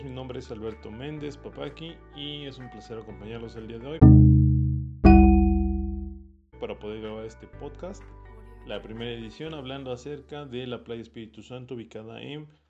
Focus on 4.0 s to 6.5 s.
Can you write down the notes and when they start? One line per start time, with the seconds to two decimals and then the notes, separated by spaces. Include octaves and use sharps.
4.02 D#2 C3 G#3 D#4
5.04 G#1 D2 G3 E4 F#5 D#7